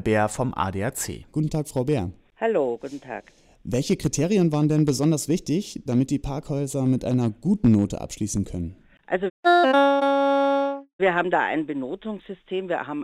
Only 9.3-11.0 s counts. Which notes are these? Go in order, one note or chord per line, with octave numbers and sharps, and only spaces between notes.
F4
C4
C#4
C#4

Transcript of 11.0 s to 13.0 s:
wir haben da ein Benotungssystem, wir haben